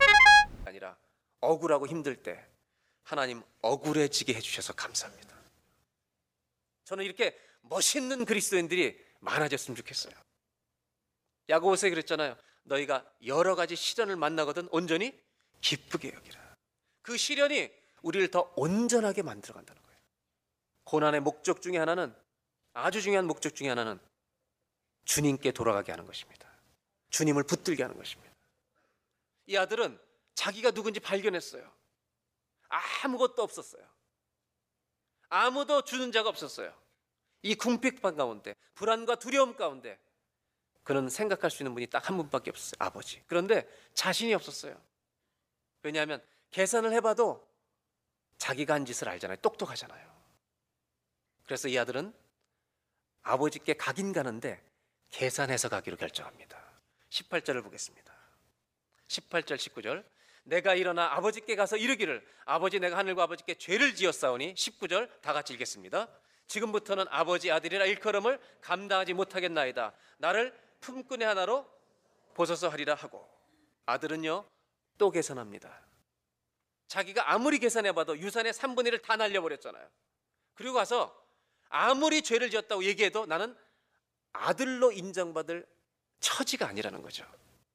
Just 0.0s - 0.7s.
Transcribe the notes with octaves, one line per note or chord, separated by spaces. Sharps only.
C#5
G#4
G#5
C6
G#5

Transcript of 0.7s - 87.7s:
아니라 억울하고 힘들 때 하나님 억울해지게 해주셔서 감사합니다. 저는 이렇게 멋있는 그리스도인들이 많아졌으면 좋겠어요. 야고보서에 그랬잖아요. 너희가 여러 가지 시련을 만나거든 온전히 기쁘게 여기라. 그 시련이 우리를 더 온전하게 만들어 간다는 거예요. 고난의 목적 중에 하나는 아주 중요한 목적 중에 하나는 주님께 돌아가게 하는 것입니다. 주님을 붙들게 하는 것입니다. 이 아들은 자기가 누군지 발견했어요. 아무것도 없었어요. 아무도 주는 자가 없었어요. 이 궁핍한 가운데, 불안과 두려움 가운데, 그는 생각할 수 있는 분이 딱한 분밖에 없었어요. 아버지. 그런데 자신이 없었어요. 왜냐하면 계산을 해봐도 자기가 한 짓을 알잖아요. 똑똑하잖아요. 그래서 이 아들은 아버지께 가긴 가는데 계산해서 가기로 결정합니다. 18절을 보겠습니다. 18절, 19절. 내가 일어나 아버지께 가서 이르기를 아버지 내가 하늘과 아버지께 죄를 지었사오니 19절 다 같이 읽겠습니다. 지금부터는 아버지 아들이라 일컬음을 감당하지 못하겠나이다. 나를 품꾼의 하나로 벗어서 하리라 하고 아들은요 또 계산합니다. 자기가 아무리 계산해봐도 유산의 3분의 1을 다 날려버렸잖아요. 그리고 가서 아무리 죄를 지었다고 얘기해도 나는 아들로 인정받을 처지가 아니라는 거죠.